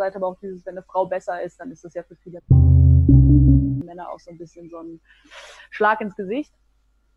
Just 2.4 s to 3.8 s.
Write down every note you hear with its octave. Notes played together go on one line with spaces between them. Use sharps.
E2 C3
C2 C3 C#4
D4
C#4